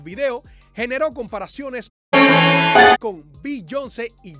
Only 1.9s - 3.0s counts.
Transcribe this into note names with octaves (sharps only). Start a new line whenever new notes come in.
A3 C4 C#4
E3
G#4 F#5 A6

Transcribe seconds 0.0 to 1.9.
video generó comparaciones